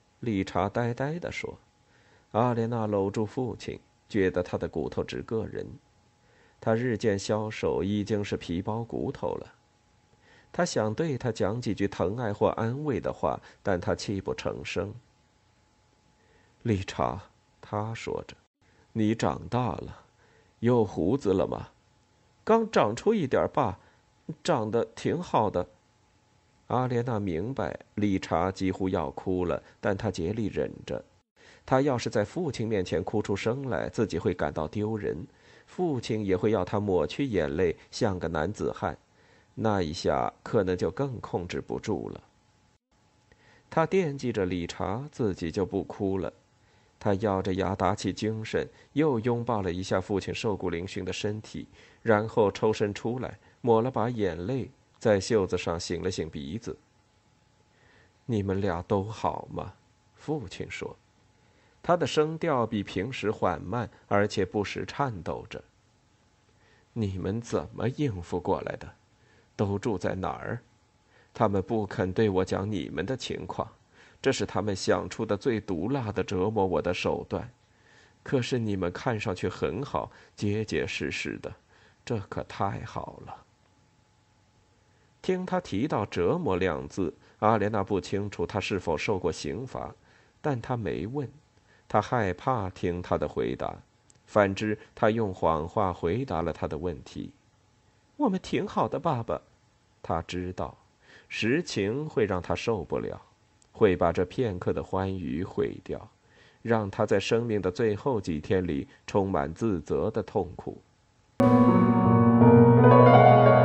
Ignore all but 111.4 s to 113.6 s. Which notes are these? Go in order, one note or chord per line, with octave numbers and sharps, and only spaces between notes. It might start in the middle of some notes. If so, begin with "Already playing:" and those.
Already playing: A#2 B3 C#5
F#3
A#2
B2 A#4
B3
B4
C#5
D#5
F5
G#3 F#5
C#5